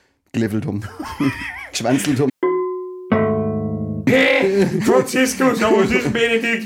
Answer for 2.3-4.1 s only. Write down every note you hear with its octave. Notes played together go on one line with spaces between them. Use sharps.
F#4
D#2 G#2 A3